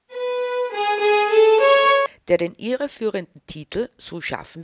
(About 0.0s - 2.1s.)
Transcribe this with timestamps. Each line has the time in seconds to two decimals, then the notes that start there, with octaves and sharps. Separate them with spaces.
0.12 B4
0.72 G#4
1.02 G#4
1.31 A4
1.61 C#5